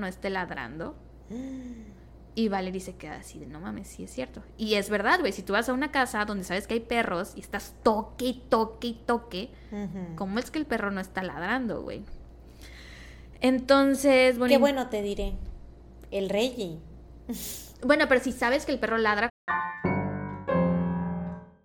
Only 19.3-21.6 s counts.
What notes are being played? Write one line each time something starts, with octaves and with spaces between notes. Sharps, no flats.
A5 C6 D6 F#6 A6 A#6
G1 F#3 C#7
D#1 F2 C5 C#5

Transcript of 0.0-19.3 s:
no esté ladrando? Y Valerie se queda así de no mames, sí es cierto. Y es verdad, güey. Si tú vas a una casa donde sabes que hay perros y estás toque y toque y toque. ¿cómo es que el perro no está ladrando, güey? Entonces, bueno. Qué bueno te diré. El rey. Bueno, pero si sabes que el perro ladra